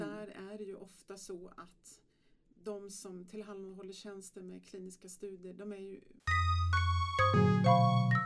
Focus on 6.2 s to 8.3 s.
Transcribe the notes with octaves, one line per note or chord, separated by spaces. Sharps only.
F2 D#6 A#6 B6
C#6 F#6 C#7
G2 C5 D#6 G#6 C#7
A#2 D3 F#3 G#4
B2 C5 F5 B5 C#6
E6 A#6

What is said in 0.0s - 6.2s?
Där är det ju ofta så att de som tillhandahåller tjänster med kliniska studier de är ju